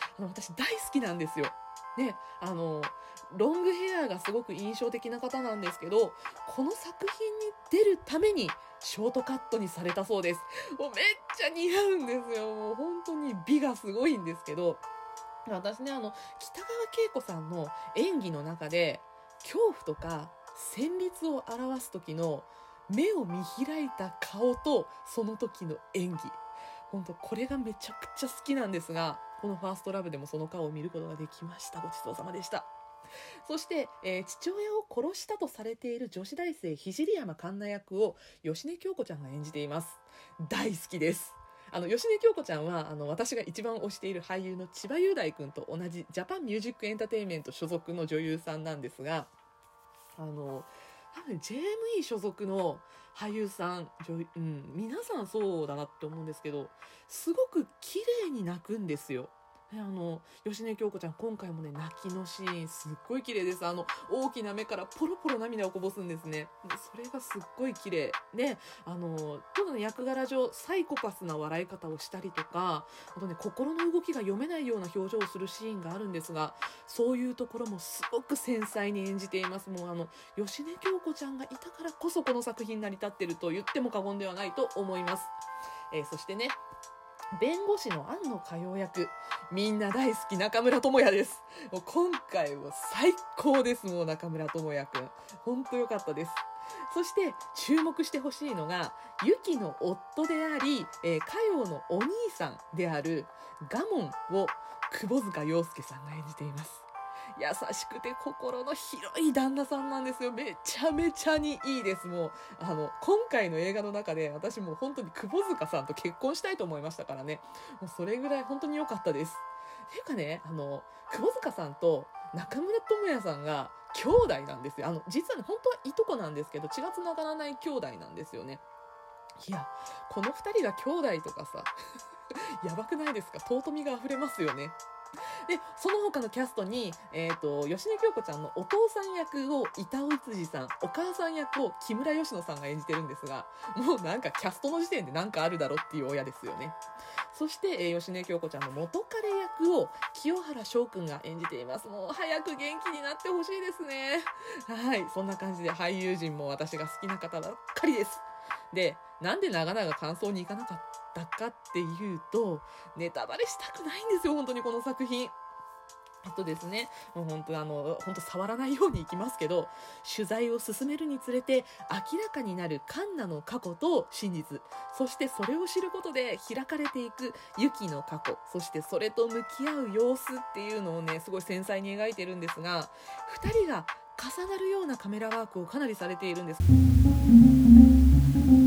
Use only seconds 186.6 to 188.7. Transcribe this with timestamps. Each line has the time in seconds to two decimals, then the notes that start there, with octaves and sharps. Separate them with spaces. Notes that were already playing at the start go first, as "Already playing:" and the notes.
Already playing: F2
186.69 A#2 C4
186.92 C2
187.05 C#4
187.17 C2
187.29 A#3
187.40 C#3 C4
187.64 C#2 A#3
187.76 C4
187.89 C#2
188.12 C#3 C#4
188.35 D#2 C#4
188.48 C4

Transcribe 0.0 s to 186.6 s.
あの、私大好きなんですよ。ね、あの、ロングヘアがすごく印象的な方なんですけど、この作品に出るためにショートカットにされたそうです。もうめっちゃ似合うんですよ。もう本当に美がすごいんですけど、私ね、あの、北川景子さんの演技の中で、恐怖とか旋律を表す時の目を見開いた顔とその時の演技。本当これがめちゃくちゃ好きなんですが、このファーストラブでもその顔を見ることができました。ごちそうさまでした。そして、えー、父親を殺したとされている女子大生、聖山環奈役を吉根京子ちゃんが演じています。大好きです。あの、吉根京子ちゃんは、あの、私が一番推している俳優の千葉雄大君と同じジャパンミュージックエンターテインメント所属の女優さんなんですが、あの、多分 JME 所属の 俳優さん、うん、皆さんそうだなって思うんですけど、すごく綺麗に泣くんですよ。ね、あの、吉根京子ちゃん、今回もね、泣きのシーン、すっごい綺麗です。あの、大きな目からポロポロ涙をこぼすんですね。それがすっごい綺麗。で、あの、ちょっとね、役柄上、サイコパスな笑い方をしたりとか、あとね、心の動きが読めないような表情をするシーンがあるんですが、そういうところもすごく繊細に演じています。もうあの、吉根京子ちゃんがいたからこそこの作品成り立ってると言っても過言ではないと思います。えー、そしてね、弁護士の庵野佳代役、みんな大好き中村智也です。もう今回も最高です、もう中村智也くん。ほんとよかったです。そして注目してほしいのが、ユキの夫であり、えー、歌謡のお兄さんであるガモンを窪塚洋介さんが演じています。優しくて心の広い旦那さんなんですよ。めちゃめちゃにいいです。もう、あの、今回の映画の中で私もう本当に窪塚さんと結婚したいと思いましたからね。もうそれぐらい本当に良かったです。ていうかね、あの、窪塚さんと中村智也さんが兄弟なんですよ。あの、実はね、本当はいとこなんですけど、血が繋がらない兄弟なんですよね。いや、この二人が兄弟とかさ、やばくないですか？尊みが溢れますよね。で、その他のキャストに、えっ、ー、と、吉根京子ちゃんのお父さん役を板尾辻さん、お母さん役を木村佳乃さんが演じてるんですが、もうなんかキャストの時点でなんかあるだろっていう親ですよね。そして、えー、吉根京子ちゃんの元彼役を清原翔くんが演じています。もう早く元気になってほしいですね。はい。そんな感じで俳優陣も私が好きな方ばっかりです。で、なんで長々感想に行かなかったたかっていうと、ネタバレしたくないんですよ、本当にこの作品。えっとですね、もう本当あの、本当触らないようにいきますけど、取材を進めるにつれて明らかになるカンナの過去と真実、そしてそれを知ることで開かれていくユキの過去、そしてそれと向き合う様子っていうのをね、すごい繊細に描いてるんですが、二人が重なるようなカメラワークをかなりされているんです。